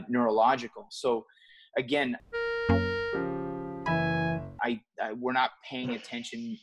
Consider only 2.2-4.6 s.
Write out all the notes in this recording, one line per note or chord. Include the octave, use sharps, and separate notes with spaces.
A#4
F#2 A#3 C#4
C#3 F3 G4
F#1 E3 E5 G#5 B5